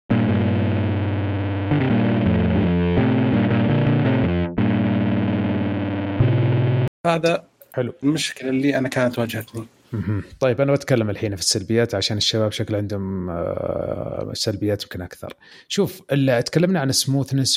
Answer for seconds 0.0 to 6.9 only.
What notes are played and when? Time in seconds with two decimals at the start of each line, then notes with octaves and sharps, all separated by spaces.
0.10 G2 A#2
0.29 G2 A#2
1.71 D3
1.80 C3
1.90 G2 A#2
2.26 F2 A2
2.55 G2
2.62 F2
2.97 A2 C3
3.33 G2 A#2
3.50 G2 A#2
3.70 A#2 D3
3.86 A#2 D3
4.05 A2 C3
4.23 F2
4.58 G2 A#2
6.20 A2 C3